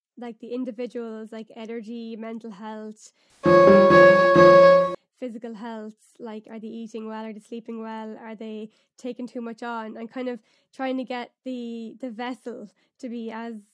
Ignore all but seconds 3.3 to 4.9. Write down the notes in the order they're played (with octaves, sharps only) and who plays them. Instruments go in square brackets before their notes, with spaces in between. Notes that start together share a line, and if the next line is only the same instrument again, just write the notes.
[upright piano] F3 [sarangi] C#5
[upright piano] G3
[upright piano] F3 [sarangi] C#5
[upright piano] F3 [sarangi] C#5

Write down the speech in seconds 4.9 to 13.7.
physical health like are they eating well are they sleeping well are they taking too much on and kind of trying to get the the vessel to be as